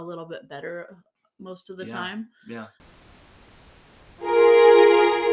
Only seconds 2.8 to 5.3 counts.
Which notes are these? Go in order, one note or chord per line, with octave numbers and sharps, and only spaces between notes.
F4 G#4 A#4